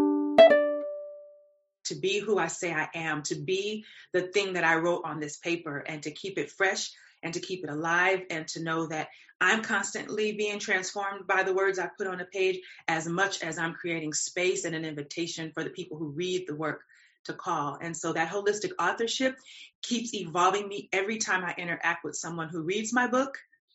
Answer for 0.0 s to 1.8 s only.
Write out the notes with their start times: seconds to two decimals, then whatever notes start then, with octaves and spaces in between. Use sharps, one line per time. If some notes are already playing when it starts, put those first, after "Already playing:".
Already playing: D4 G4
0.38 E5
0.50 D5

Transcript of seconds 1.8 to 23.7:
to be who I say I am, to be the thing that I wrote on this paper, and to keep it fresh and to keep it alive, and to know that I'm constantly being transformed by the words I put on a page as much as I'm creating space and an invitation for the people who read the work to call. And so that holistic authorship keeps evolving me every time I interact with someone who reads my book